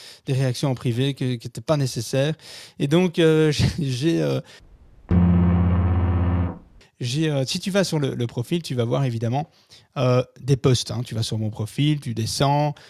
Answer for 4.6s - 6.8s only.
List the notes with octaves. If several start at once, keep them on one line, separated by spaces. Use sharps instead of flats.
F2 G#2 F3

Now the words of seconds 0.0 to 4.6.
des réactions en privé qui n'étaient pas nécessaires. Et donc, euh, j'ai, euh,